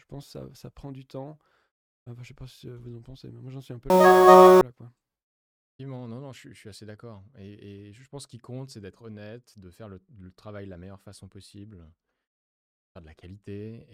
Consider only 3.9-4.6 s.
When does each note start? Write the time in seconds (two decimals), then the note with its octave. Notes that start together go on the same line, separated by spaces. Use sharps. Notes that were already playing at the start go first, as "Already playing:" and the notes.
Already playing: F#3
4.00 D#5
4.04 F#4 C#5
4.27 F#3 D#5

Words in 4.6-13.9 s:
là, quoi. Non, non, je, suis- je suis assez d'accord. Et, et je pense qu'il compte, c'est d'être honnête, de faire le, le travail de la meilleure façon possible, de la qualité.